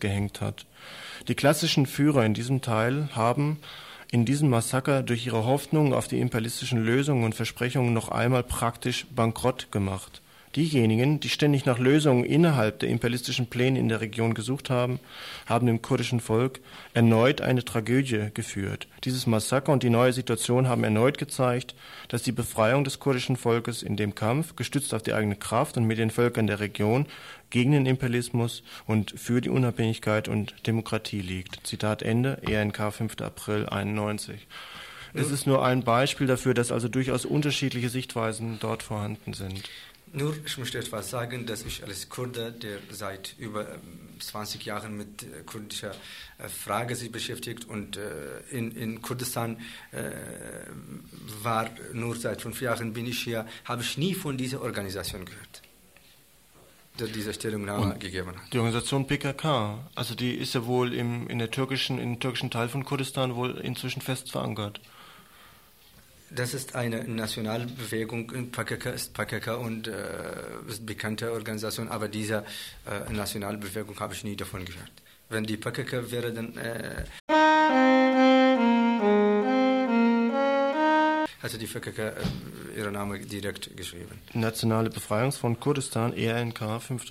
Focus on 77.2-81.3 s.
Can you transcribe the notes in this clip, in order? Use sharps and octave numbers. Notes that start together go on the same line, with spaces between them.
D#4
C4
C4
A#3
G#3
C4
A#3
C#4
D#4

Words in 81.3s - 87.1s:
hätte die PKK äh, ihren Namen direkt geschrieben. Nationale Befreiungsfront Kurdistan, ERNK, 5.